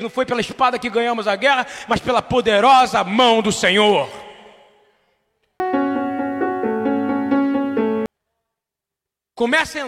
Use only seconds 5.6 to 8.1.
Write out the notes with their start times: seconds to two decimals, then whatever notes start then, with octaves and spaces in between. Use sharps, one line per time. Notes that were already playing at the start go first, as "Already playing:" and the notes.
Already playing: F#4
5.73 C#4
5.95 C#4
6.19 C#4
6.41 F#4
6.63 A3
6.85 C#4
7.09 C#4
7.31 C#4
7.54 C#4
7.77 A3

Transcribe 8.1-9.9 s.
Comece a